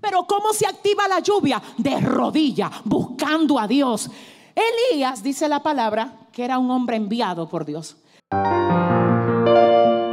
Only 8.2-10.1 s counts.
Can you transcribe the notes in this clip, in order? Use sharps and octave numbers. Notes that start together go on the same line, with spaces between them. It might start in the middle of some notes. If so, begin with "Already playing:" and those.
G2 G5
A#5
F4
F3
A#2
A#2
A#3
F4 D5
F5
F4 D5
A#3